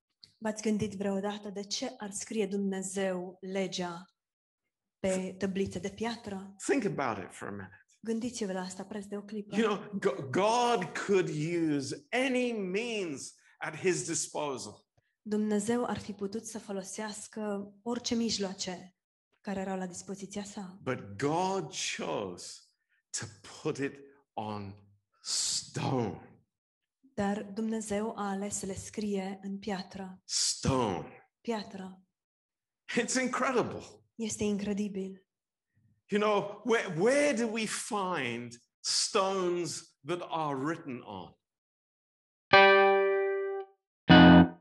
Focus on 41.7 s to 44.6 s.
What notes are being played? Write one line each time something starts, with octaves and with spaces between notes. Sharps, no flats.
G4 D5 G5
F2 D#4 F#5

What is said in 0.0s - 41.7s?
V-ați gândit vreodată de ce ar scrie Dumnezeu legea pe tăblițe de piatră? Think about it for a minute. Gândiți-vă la asta preț de o clipă. You know, God could use any means at his disposal. Dumnezeu ar fi putut să folosească orice mijloace care erau la dispoziția sa. But God chose to put it on stone. Dar Dumnezeu a ales să le scrie în piatră. Stone. Piatră. It's incredible. Este incredibil. You know, where, where do we find stones that are written on?